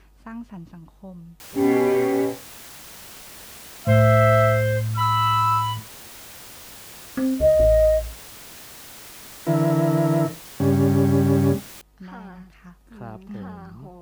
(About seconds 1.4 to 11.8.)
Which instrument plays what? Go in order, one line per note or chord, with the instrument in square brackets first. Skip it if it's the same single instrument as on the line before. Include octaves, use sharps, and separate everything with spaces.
[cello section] B2 [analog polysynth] C#4 [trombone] G4
[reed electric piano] C2 A2 [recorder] C5 [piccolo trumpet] E5
[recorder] B5 [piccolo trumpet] E6
[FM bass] C4
[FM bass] C#2 [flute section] D#5
[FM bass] A1
[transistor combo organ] D3 E3 E4 A#4
G2 C#3 G3 C#4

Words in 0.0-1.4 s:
สร้างสรรค์สังคม